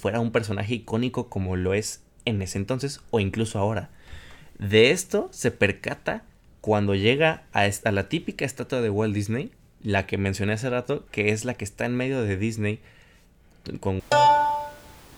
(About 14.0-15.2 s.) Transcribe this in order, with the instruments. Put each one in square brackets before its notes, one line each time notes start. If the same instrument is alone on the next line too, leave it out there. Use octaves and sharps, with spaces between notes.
[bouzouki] D4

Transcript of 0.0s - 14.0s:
fuera un personaje icónico como lo es en ese entonces o incluso ahora. De esto se percata cuando llega a, a la típica estatua de Walt Disney, la que mencioné hace rato, que es la que está en medio de Disney, con